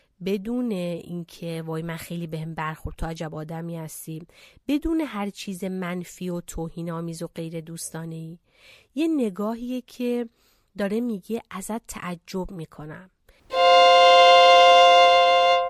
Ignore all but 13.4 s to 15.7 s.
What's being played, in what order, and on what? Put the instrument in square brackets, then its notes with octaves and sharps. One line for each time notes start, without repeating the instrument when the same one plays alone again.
[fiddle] C5 F5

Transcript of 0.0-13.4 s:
بدون اینکه وای من خیلی بهم برخورد تو عجب آدمی هستی. بدون هر چیز منفی و توهین آمیز و غیر دوستانه ای یه نگاهیه که داره میگه ازت تعجب می‌کنم.